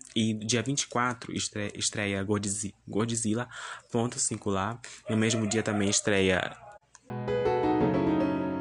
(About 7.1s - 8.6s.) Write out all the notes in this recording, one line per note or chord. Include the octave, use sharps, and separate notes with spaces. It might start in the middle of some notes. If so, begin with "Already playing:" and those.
Already playing: B2 G#3
G#4 B4
F#4 A4
D#4 F#4
F#2 C#3 F#3 A3 D#4
C#4 E4
D#4
C#4